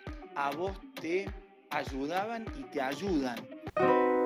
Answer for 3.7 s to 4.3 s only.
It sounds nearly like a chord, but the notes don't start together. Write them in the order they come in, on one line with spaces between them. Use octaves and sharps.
D#5 F#4 C4 D#4 B4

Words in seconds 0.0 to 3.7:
a vos te ayudaban y te ayudan